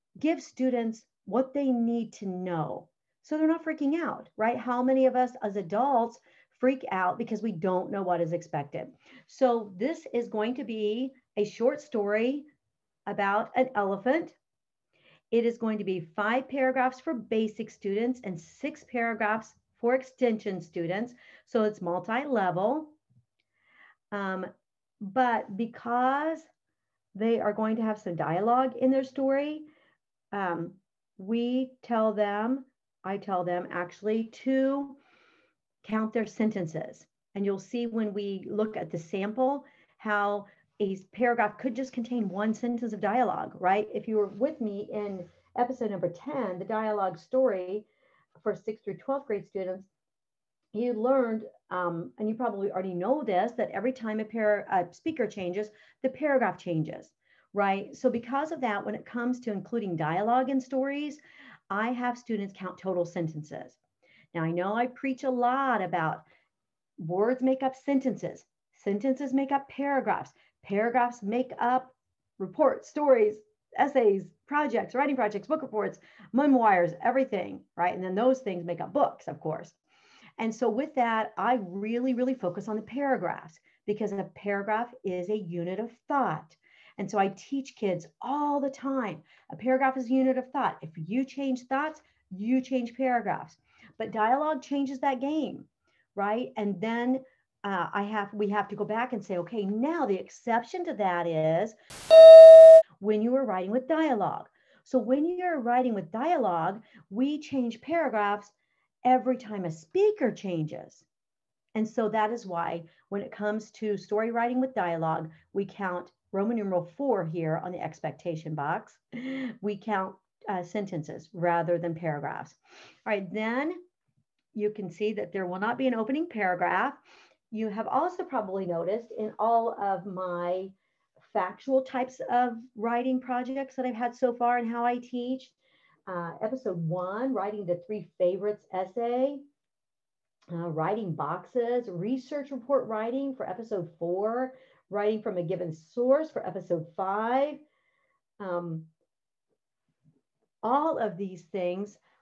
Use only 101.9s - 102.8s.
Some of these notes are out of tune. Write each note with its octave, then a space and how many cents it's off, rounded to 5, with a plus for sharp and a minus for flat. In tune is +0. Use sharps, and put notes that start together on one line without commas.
E5 -35